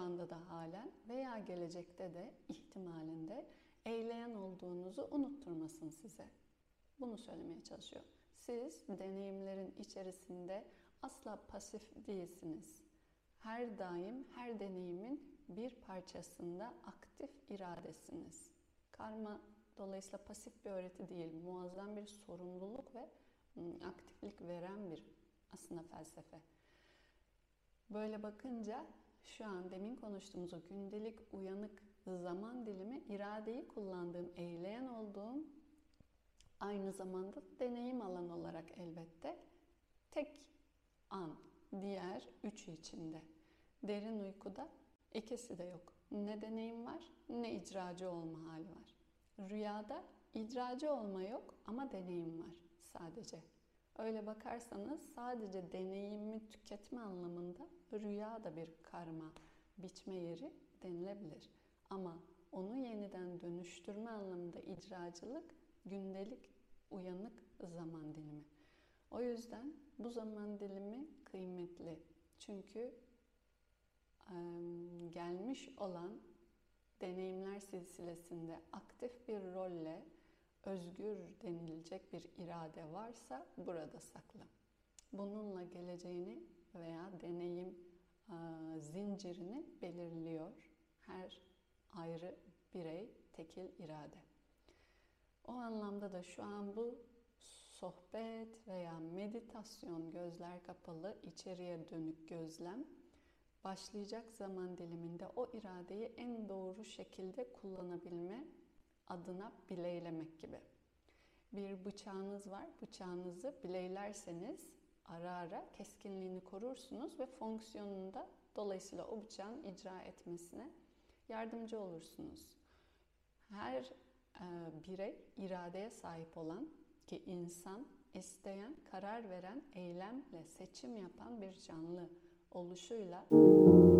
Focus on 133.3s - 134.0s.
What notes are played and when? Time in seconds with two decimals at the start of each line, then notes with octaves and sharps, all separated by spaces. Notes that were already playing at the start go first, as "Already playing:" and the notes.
Already playing: D#3 A#3 G#4
133.44 F#3
133.66 F2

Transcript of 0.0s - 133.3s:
anda da halen veya gelecekte de ihtimalinde eyleyen olduğunuzu unutturmasın size. Bunu söylemeye çalışıyor. Siz deneyimlerin içerisinde asla pasif değilsiniz. Her daim her deneyimin bir parçasında aktif iradesiniz. Karma dolayısıyla pasif bir öğreti değil, muazzam bir sorumluluk ve aktiflik veren bir aslında felsefe. Böyle bakınca şu an demin konuştuğumuz o gündelik uyanık zaman dilimi iradeyi kullandığım, eyleyen olduğum aynı zamanda deneyim alanı olarak elbette tek an diğer üçü içinde. Derin uykuda ikisi de yok. Ne deneyim var ne icracı olma hali var. Rüyada icracı olma yok ama deneyim var sadece. Öyle bakarsanız sadece deneyimi tüketme anlamında rüya da bir karma, biçme yeri denilebilir. Ama onu yeniden dönüştürme anlamında icracılık gündelik uyanık zaman dilimi. O yüzden bu zaman dilimi kıymetli. Çünkü gelmiş olan deneyimler silsilesinde aktif bir rolle özgür denilecek bir irade varsa burada saklı. Bununla geleceğini veya deneyim zincirini belirliyor her ayrı birey, tekil irade. O anlamda da şu an bu sohbet veya meditasyon gözler kapalı içeriye dönük gözlem başlayacak zaman diliminde o iradeyi en doğru şekilde kullanabilme adına bileylemek gibi. bir bıçağınız var. Bıçağınızı bileylerseniz ara ara keskinliğini korursunuz ve fonksiyonunda dolayısıyla o bıçağın icra etmesine yardımcı olursunuz. Her e, birey iradeye sahip olan ki insan isteyen, karar veren, eylemle seçim yapan bir canlı oluşuyla,